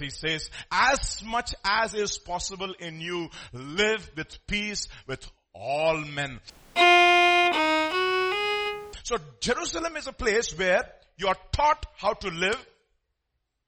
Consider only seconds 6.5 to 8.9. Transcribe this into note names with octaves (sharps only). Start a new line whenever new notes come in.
F4
D#4
F#4
G#4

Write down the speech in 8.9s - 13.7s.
So Jerusalem is a place where you are taught how to live